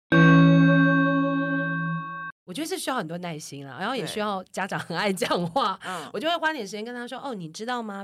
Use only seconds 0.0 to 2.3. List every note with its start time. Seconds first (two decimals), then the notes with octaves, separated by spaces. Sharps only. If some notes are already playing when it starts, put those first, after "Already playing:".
0.12 E3 C#4 C#6 G6